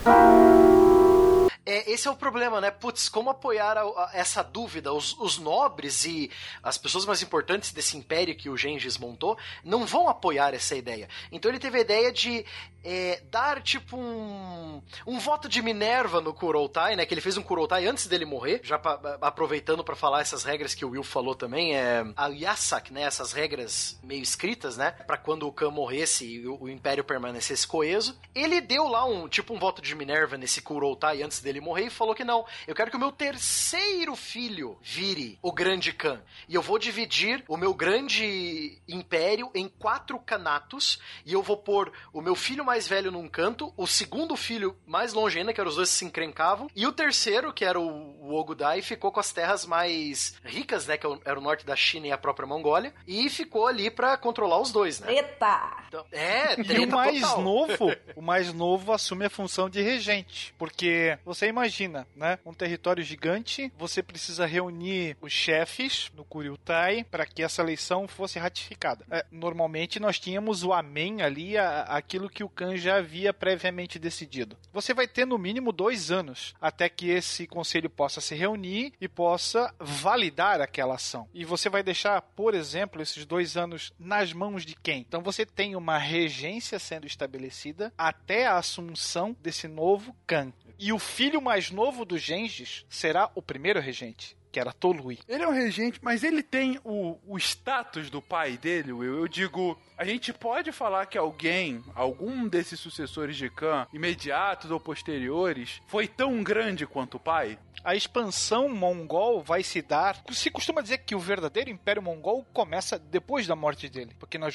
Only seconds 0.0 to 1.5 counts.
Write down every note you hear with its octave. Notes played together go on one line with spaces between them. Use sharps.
A#3 E4 F#4 G4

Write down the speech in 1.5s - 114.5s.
é, esse é o problema, né? Putz, como apoiar a- a- essa dúvida? Os, os nobres e as pessoas mais importantes desse império que o Gengis montou não vão apoiar essa ideia. Então ele teve a ideia de é, dar, tipo, um, um voto de Minerva no Kuroutai, né? Que ele fez um Kuroutai antes dele morrer, já pa- aproveitando para falar essas regras que o Will falou também, é a Yasak, né? Essas regras meio escritas, né? Pra quando o Khan morresse e o, o império permanecesse coeso. Ele deu lá um, tipo, um voto de Minerva nesse Kuroutai antes dele morrer e falou que não, eu quero que o meu terceiro filho vire o grande Khan. E eu vou dividir o meu grande império em quatro canatos e eu vou pôr o meu filho mais velho num canto, o segundo filho mais longe ainda, que eram os dois que se encrencavam, e o terceiro, que era o, o Ogudai, ficou com as terras mais ricas, né, que era o norte da China e a própria Mongólia, e ficou ali pra controlar os dois, né? Eita! Então, é, E o mais total. novo, o mais novo assume a função de regente, porque Porque você imagina, né? Um território gigante, você precisa reunir os chefes no Kuriutai para que essa eleição fosse ratificada. É, normalmente nós tínhamos o amém ali, a- aquilo que o Khan já havia previamente decidido. Você vai ter no mínimo dois anos até que esse conselho possa se reunir e possa validar aquela ação. E você vai deixar, por exemplo, esses dois anos nas mãos de quem? Então você tem uma regência sendo estabelecida até a assunção desse novo Khan. E o filho mais novo do Gengis será o primeiro regente, que era Tolui. Ele é um regente, mas ele tem o, o status do pai dele, Will. Eu digo, a gente pode falar que alguém, algum desses sucessores de Khan, imediatos ou posteriores, foi tão grande quanto o pai? A expansão mongol vai se dar. Se costuma dizer que o verdadeiro Império Mongol começa depois da morte dele, porque nós